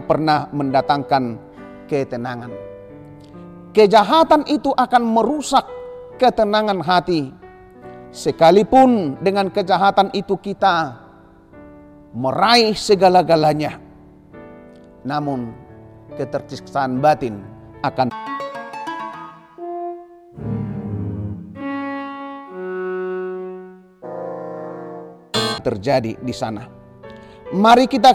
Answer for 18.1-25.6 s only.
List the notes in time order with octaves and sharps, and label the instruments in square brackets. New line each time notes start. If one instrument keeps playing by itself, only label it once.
[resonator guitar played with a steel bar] A3
C#4
C#5
A#3
A5
E4
A3
E2
[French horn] F4
[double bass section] C#2 A2 D3 G3 G#3 A#3
F2 G#2
[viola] C#4
F#3
[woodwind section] B2 D#3 F3
[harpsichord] A#2 A3 D#4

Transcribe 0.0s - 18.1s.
pernah mendatangkan ketenangan. Kejahatan itu akan merusak ketenangan hati. Sekalipun dengan kejahatan itu kita meraih segala-galanya, namun ketersiksaan batin akan